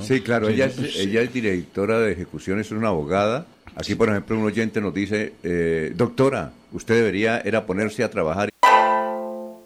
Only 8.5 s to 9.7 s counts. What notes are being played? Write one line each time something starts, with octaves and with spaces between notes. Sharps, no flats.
F3 A3 G4 B5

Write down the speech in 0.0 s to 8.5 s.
Sí, claro, ella, es, ella es directora de ejecuciones, es una abogada. Aquí, por ejemplo, un oyente nos dice, eh, doctora, usted debería era ponerse a trabajar